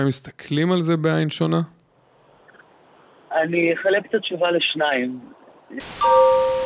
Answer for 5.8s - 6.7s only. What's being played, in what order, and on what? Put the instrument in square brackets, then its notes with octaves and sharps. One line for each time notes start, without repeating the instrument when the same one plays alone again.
[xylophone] C5 A#5 D6